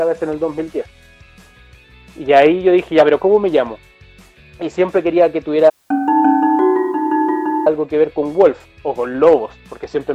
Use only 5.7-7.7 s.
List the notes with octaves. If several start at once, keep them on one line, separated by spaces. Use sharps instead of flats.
C#4
D#4
C#4
D#4
F#4
F4
D#4
D#4
F4
D#4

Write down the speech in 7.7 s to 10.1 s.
algo que ver con Wolf o con Lobos, porque siempre